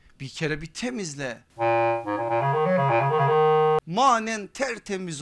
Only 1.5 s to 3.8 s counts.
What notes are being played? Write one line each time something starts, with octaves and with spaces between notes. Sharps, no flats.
A#2
G#2
A#2
A#2
C#3
D#3
F#3
C#3
A#2
C#3
D#3
C#3
D#3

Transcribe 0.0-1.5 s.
bir kere bir temizle